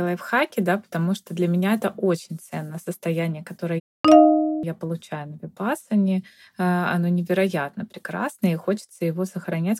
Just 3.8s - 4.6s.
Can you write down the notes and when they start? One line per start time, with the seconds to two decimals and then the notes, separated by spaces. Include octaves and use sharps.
4.05 D#4
4.08 D#5
4.12 F5